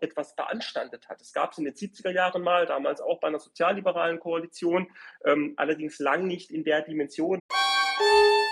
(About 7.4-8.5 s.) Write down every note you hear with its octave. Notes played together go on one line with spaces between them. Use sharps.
G5 C#6
G#4 A5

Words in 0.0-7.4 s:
etwas beanstandet hat. Es gab es in den 70er Jahren mal, damals auch bei einer sozialliberalen Koalition, ähm, allerdings lang nicht in der Dimension.